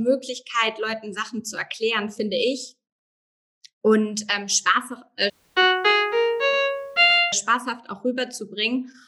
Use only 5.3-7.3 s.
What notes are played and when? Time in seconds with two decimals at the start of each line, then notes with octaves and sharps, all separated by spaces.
5.57 F#4
5.85 G#4
6.13 A#4
6.41 C#5
6.97 F5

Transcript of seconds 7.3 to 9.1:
spaßhaft auch rüberzubringen.